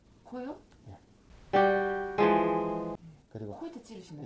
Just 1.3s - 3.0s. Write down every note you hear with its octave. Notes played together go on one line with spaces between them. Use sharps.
G3 F#4 G4
E3 F3 G#3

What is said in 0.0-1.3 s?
코요? 예.